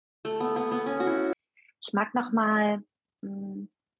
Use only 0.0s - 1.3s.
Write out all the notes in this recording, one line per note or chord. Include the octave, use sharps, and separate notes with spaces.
A3
B3
B3
B3
C#4
F#4
E4